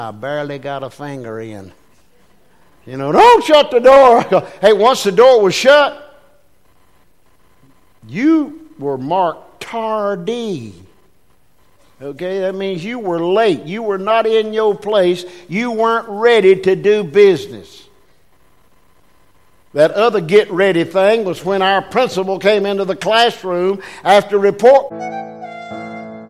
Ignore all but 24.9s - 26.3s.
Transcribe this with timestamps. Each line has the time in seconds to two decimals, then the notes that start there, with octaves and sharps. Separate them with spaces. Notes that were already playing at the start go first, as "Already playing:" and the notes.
Already playing: A2 E3 A3
24.99 F#5
25.11 G5
25.41 F#5
25.45 F5
25.71 A2 E3 A3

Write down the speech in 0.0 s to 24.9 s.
I barely got a finger in. You know, don't shut the door. hey, once the door was shut, you were marked tardy. Okay, that means you were late. You were not in your place. You weren't ready to do business. That other get ready thing was when our principal came into the classroom after report